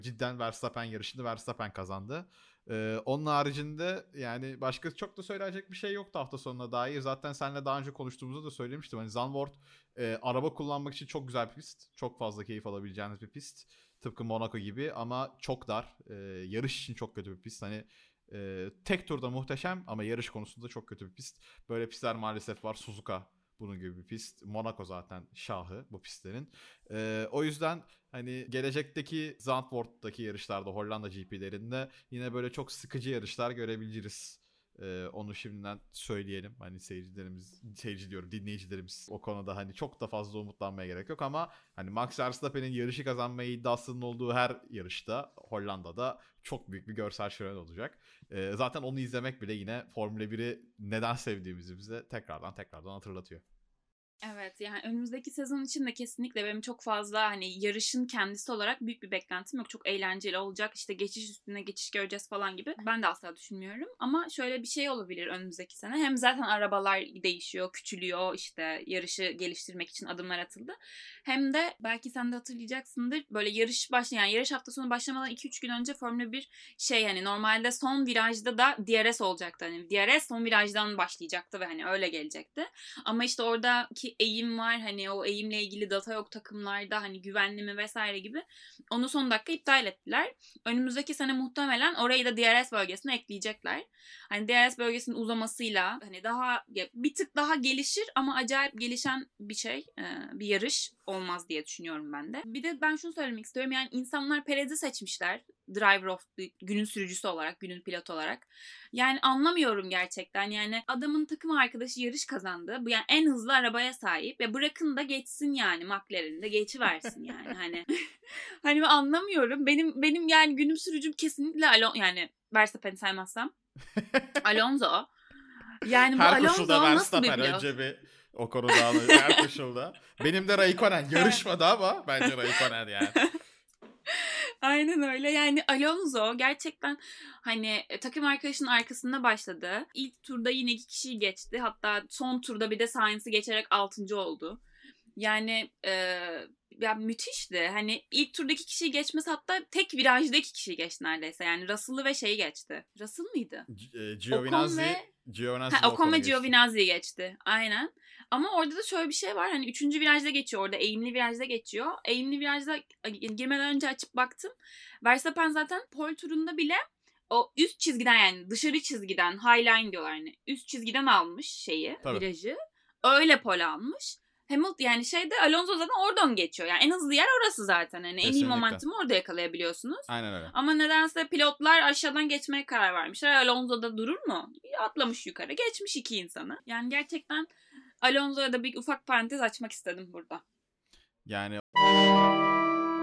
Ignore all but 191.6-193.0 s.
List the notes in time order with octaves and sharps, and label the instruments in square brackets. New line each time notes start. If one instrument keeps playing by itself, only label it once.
[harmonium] D#3 G3 [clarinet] B5
[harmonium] E4 [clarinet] D6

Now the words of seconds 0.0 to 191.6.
cidden Verstappen yarışını Verstappen kazandı. Ee, onun haricinde yani başka çok da söyleyecek bir şey yoktu hafta sonuna dair. Zaten seninle daha önce konuştuğumuzda da söylemiştim. Hani Zandvoort e, araba kullanmak için çok güzel bir pist. Çok fazla keyif alabileceğiniz bir pist. Tıpkı Monaco gibi ama çok dar. E, yarış için çok kötü bir pist. Hani e, tek turda muhteşem ama yarış konusunda çok kötü bir pist. Böyle pistler maalesef var. Suzuka bunun gibi bir pist. Monaco zaten şahı bu pistlerin. Ee, o yüzden hani gelecekteki Zandvoort'taki yarışlarda Hollanda GP'lerinde yine böyle çok sıkıcı yarışlar görebiliriz. Ee, onu şimdiden söyleyelim. Hani seyircilerimiz, seyirci diyorum dinleyicilerimiz o konuda hani çok da fazla umutlanmaya gerek yok ama hani Max Verstappen'in yarışı kazanmaya iddiasının olduğu her yarışta Hollanda'da çok büyük bir görsel şölen olacak. Ee, zaten onu izlemek bile yine Formula 1'i neden sevdiğimizi bize tekrardan tekrardan hatırlatıyor. Evet yani önümüzdeki sezon için de kesinlikle benim çok fazla hani yarışın kendisi olarak büyük bir beklentim yok. Çok eğlenceli olacak işte geçiş üstüne geçiş göreceğiz falan gibi. Ben de asla düşünmüyorum. Ama şöyle bir şey olabilir önümüzdeki sene. Hem zaten arabalar değişiyor, küçülüyor işte yarışı geliştirmek için adımlar atıldı. Hem de belki sen de hatırlayacaksındır böyle yarış başlayan yani yarış hafta sonu başlamadan 2-3 gün önce Formula 1 şey hani normalde son virajda da DRS olacaktı. Hani DRS son virajdan başlayacaktı ve hani öyle gelecekti. Ama işte oradaki eğim var hani o eğimle ilgili data yok takımlarda hani güvenli mi vesaire gibi onu son dakika iptal ettiler. Önümüzdeki sene muhtemelen orayı da DRS bölgesine ekleyecekler. Hani DRS bölgesinin uzamasıyla hani daha bir tık daha gelişir ama acayip gelişen bir şey bir yarış olmaz diye düşünüyorum ben de. Bir de ben şunu söylemek istiyorum yani insanlar Perez'i seçmişler driver of the, günün sürücüsü olarak, günün pilot olarak. Yani anlamıyorum gerçekten. Yani adamın takım arkadaşı yarış kazandı. Bu yani en hızlı arabaya sahip ve bırakın da geçsin yani McLaren'de geçiversin yani hani. hani anlamıyorum. Benim benim yani günüm sürücüm kesinlikle Alon yani Verstappen'i saymazsam Alonso. Yani bu Her Alonso nasıl bir pilot? Önce bir o konuda her koşulda. Benim de Raikkonen yarışmadı ama bence Raikkonen yani. Aynen öyle. Yani Alonso gerçekten hani e, takım arkadaşının arkasında başladı. İlk turda yine iki kişiyi geçti. Hatta son turda bir de Sainz'i geçerek altıncı oldu. Yani e, ya müthişti. Hani ilk turdaki kişiyi geçmesi hatta tek virajdaki kişiyi geçti neredeyse. Yani Russell'ı ve şeyi geçti. Russell mıydı? G- Giovinazzi, Ocon ve Giovinazzi, ha, Ocon ve Giovinazzi'yi geçti. Aynen. Ama orada da şöyle bir şey var. Hani üçüncü virajda geçiyor orada. Eğimli virajda geçiyor. Eğimli virajda girmeden önce açıp baktım. Verstappen zaten pol turunda bile o üst çizgiden yani dışarı çizgiden highline diyorlar hani üst çizgiden almış şeyi Tabii. virajı. Öyle pol almış. Hamilton yani şeyde Alonso zaten oradan geçiyor. Yani en hızlı yer orası zaten. Hani en iyi momentumu orada yakalayabiliyorsunuz. Aynen öyle. Ama nedense pilotlar aşağıdan geçmeye karar vermişler. Alonso da durur mu? Atlamış yukarı. Geçmiş iki insanı. Yani gerçekten Alonso'ya da bir ufak parantez açmak istedim burada. Yani